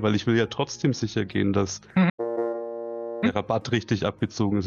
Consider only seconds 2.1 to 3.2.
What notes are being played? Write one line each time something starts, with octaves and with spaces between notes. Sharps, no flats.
A#2
A#2
A#2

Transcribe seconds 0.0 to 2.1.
weil ich will ja trotzdem sicher gehen, dass mhm.